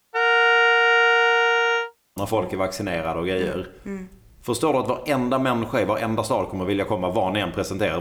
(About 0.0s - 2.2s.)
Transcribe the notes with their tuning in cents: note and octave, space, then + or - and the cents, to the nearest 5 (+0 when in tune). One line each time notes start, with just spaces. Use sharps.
A#4 +0 F#5 -20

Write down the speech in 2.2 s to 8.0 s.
när folk är vaccinerade och grejer. Mm. Förstår du att varenda människa i varenda stad kommer vilja komma vad ni än presenterar